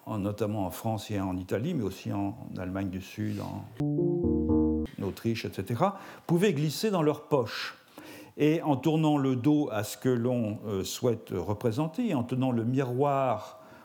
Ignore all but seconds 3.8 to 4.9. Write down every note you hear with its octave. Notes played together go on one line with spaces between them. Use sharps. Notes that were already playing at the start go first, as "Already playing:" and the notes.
Already playing: D3
F3
D#2
D#2